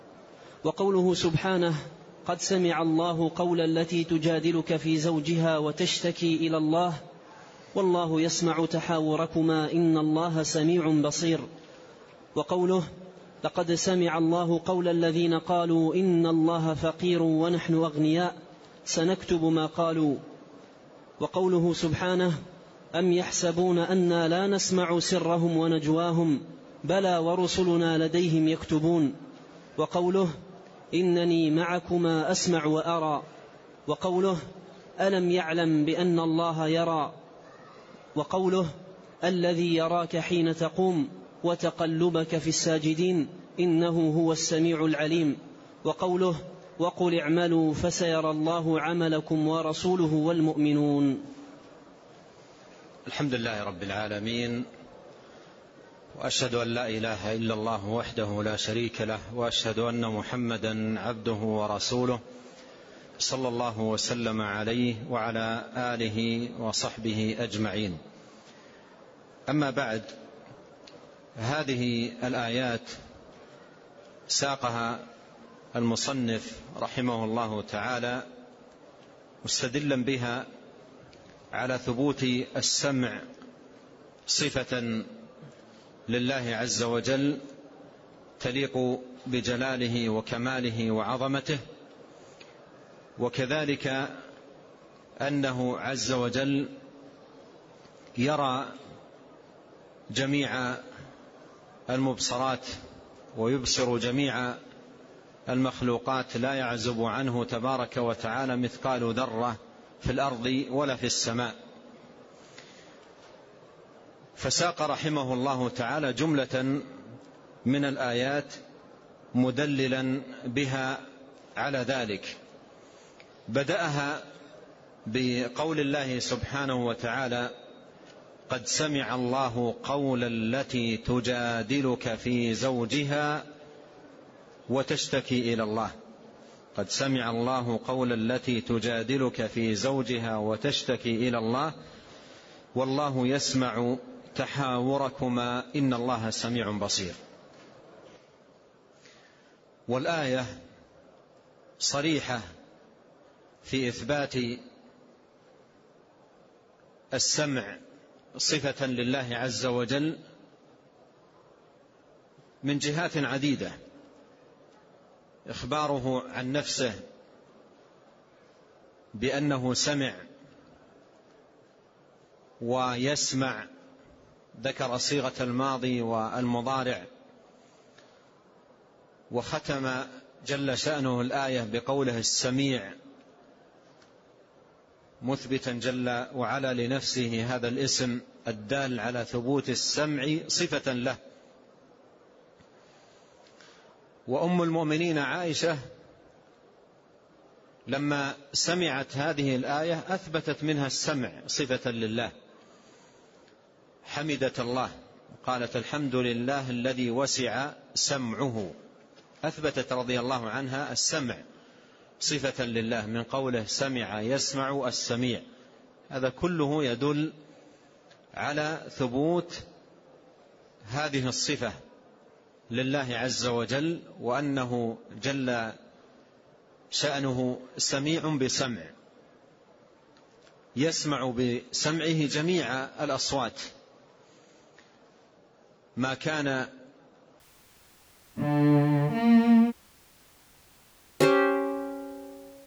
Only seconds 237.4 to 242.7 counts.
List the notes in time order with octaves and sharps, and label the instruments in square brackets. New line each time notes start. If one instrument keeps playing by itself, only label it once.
[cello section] D3
A#3
[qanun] C#4 G4 C5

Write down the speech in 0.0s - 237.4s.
وقوله سبحانه قد سمع الله قول التي تجادلك في زوجها وتشتكي إلى الله والله يسمع تحاوركما إن الله سميع بصير. وقوله لقد سمع الله قول الذين قالوا إن الله فقير ونحن أغنياء سنكتب ما قالوا. وقوله سبحانه أم يحسبون أنا لا نسمع سرهم ونجواهم بلى ورسلنا لديهم يكتبون. وقوله إنني معكما أسمع وأرى. وقوله ألم يعلم بأن الله يرى. وقوله الذي يراك حين تقوم وتقلبك في الساجدين إنه هو السميع العليم. وقوله وقل اعملوا فسيرى الله عملكم ورسوله والمؤمنون. الحمد لله رب العالمين وأشهد أن لا إله إلا الله وحده لا شريك له وأشهد أن محمدا عبده ورسوله. صلى الله وسلم عليه وعلى آله وصحبه أجمعين. أما بعد هذه الآيات ساقها المصنف رحمه الله تعالى مستدلا بها على ثبوت السمع صفة لله عز وجل تليق بجلاله وكماله وعظمته. وكذلك أنه عز وجل يرى جميع المبصرات ويبصر جميع المخلوقات لا يعزب عنه تبارك وتعالى مثقال ذرة في الأرض ولا في السماء. فساق رحمه الله تعالى جملة من الآيات مدللا بها على ذلك. بدأها بقول الله سبحانه وتعالى قد سمع الله قول التي تجادلك في زوجها وتشتكي إلى الله. قد سمع الله قول التي تجادلك في زوجها وتشتكي إلى الله. والله يسمع تحاوركما إن الله سميع بصير. والآية صريحة في إثبات السمع صفة لله عز وجل من جهات عديدة إخباره عن نفسه بأنه سمع ويسمع ذكر صيغة الماضي والمضارع وختم جل شأنه الآية بقوله السميع. مثبتا جل وعلا لنفسه هذا الاسم الدال على ثبوت السمع صفة له. وأم المؤمنين عائشة لما سمعت هذه الآية أثبتت منها السمع صفة لله. حمدت الله. قالت الحمد لله الذي وسع سمعه. أثبتت رضي الله عنها السمع. صفة لله من قوله سمع يسمع السميع. هذا كله يدل على ثبوت هذه الصفة لله عز وجل وأنه جل شأنه سميع بسمع. يسمع بسمعه جميع الأصوات. ما كان